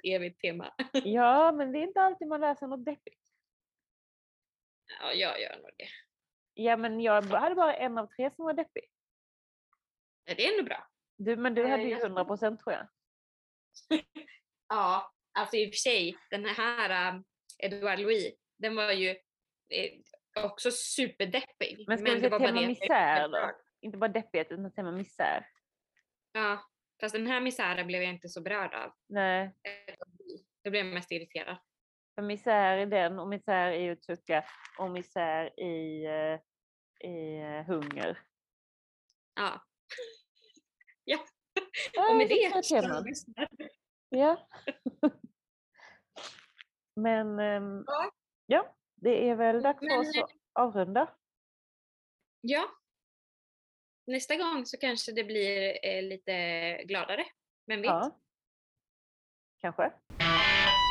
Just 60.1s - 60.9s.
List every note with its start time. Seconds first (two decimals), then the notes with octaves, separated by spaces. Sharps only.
60.21 E3
60.37 G3 C6
60.67 B5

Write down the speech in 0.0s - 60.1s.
evigt tema. Ja, men det är inte alltid man läser något deppigt. Ja, jag gör nog det. Ja, men jag hade bara en av tre som var deppig. Ja, Det är ändå bra. Du, men du Eh, hade ju jag- 100 procent tror jag. Ja, alltså i och för sig, den här um, Edouard Louis, den var ju eh, också superdeppig. Men ska vi det säga tema misär då? Inte bara deppighet utan tema misär. Ja, fast den här misären blev jag inte så berörd av. Nej, Då blev jag mest irriterad. för misär i den och misär i Otsuka och misär i, eh, i eh, hunger. Ja. ja, Ja, och med det det teman. Ja. Men ehm, Ja. ja, det är väl dags för oss att avrunda. Ja. Nästa gång så kanske det blir eh, lite gladare. Vem vet? Ja. Kanske.